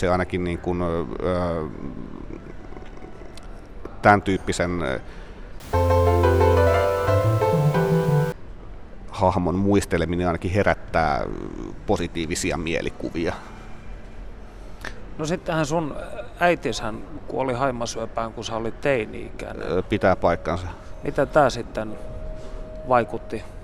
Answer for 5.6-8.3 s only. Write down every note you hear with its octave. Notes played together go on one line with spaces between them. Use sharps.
F2 A4 C5
A4 C5
F4 A4
G4 B4
A4 C5
B4 D5
E5
D5 F5
G2 C5 E5
A2
A4 C5
E3
D3
E3 G4 B4
E3
D3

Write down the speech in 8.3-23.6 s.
hahmon muisteleminen ainakin herättää positiivisia mielikuvia. No sittenhän sun äitishän kuoli haimasyöpään, kun sä olit teini-ikäinen. Pitää paikkansa. Mitä tämä sitten vaikutti?